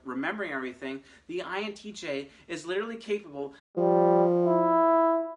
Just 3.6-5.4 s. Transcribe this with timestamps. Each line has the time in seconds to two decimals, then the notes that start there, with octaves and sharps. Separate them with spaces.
3.77 F3 G3
4.46 E4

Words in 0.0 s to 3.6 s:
remembering everything, the INTJ is literally capable